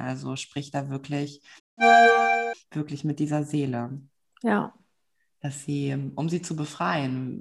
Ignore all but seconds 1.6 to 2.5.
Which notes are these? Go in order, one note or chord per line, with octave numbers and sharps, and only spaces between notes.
A#3 G5